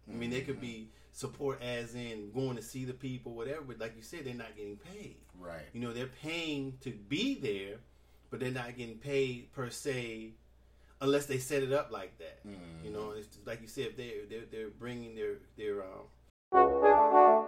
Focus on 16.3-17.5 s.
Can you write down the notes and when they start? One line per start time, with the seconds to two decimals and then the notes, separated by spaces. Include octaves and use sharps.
16.53 C#2 F#4
16.69 C#2
16.82 D4 G#4
16.97 A3
17.12 D4 F#4
17.26 A3